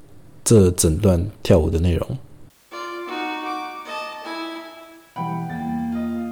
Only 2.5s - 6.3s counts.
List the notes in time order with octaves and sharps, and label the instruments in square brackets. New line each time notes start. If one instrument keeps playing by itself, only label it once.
[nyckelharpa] F4 D5
D#4 F#4
D6
D#5 A5
E4 G#5
[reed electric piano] B2 E3 G3 [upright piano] F#5 G5 B5
[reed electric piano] E2 G5 [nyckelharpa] A#3 [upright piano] A6
[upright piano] F4 D#5